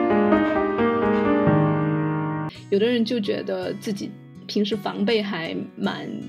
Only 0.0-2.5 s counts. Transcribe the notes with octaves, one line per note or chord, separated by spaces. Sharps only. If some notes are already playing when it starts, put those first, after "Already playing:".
Already playing: A#3 D4 F4
G#3
D#4
G4
A#3
G#3
D4
D#3